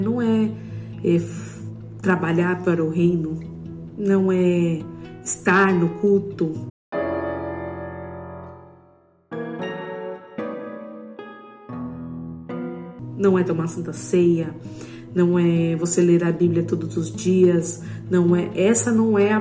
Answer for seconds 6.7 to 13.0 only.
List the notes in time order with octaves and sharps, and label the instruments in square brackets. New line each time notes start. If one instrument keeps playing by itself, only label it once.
[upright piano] F1 F3 C#4 E4 G#4 D5
[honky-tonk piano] E3 A#3 G#6
F#3 A4 A#6 F7
[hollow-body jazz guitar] A3 D#4 G4 B4 C#5 D5
G#4
E2 B2
F3 B3